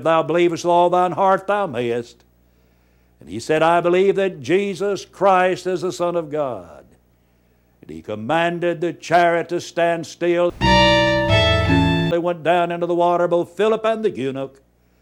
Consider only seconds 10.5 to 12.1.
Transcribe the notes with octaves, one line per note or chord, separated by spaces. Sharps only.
B1 E4 D5 A5 A#5
E2 G#2 A4 E5
E3 C#4 F4 A5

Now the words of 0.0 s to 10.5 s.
thou believest with all thine heart, thou mayest. And he said, I believe that Jesus Christ is the Son of God. And he commanded the chariot to stand still.